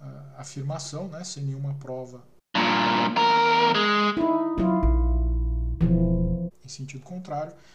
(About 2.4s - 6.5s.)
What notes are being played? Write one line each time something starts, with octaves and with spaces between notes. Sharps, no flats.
G2 A#2
E2 A#4
G#3
D#4 E4
F#3 C#4 E4 F4
A#1
E1 E3 F3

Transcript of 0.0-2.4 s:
afirmação, né, sem nenhuma prova